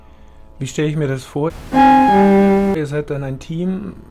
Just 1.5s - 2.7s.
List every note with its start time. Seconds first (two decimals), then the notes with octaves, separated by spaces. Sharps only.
1.73 C4 G#5
2.11 G3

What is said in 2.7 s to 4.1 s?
Ihr seid dann ein Team,